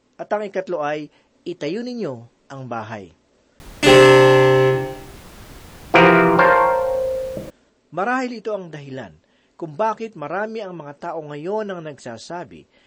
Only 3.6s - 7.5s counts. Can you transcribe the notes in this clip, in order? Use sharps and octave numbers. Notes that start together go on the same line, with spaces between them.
C3 D4
C3 E3 F3 C4 F#4 A#4
A#4 C5 C#5 F5 G5 A5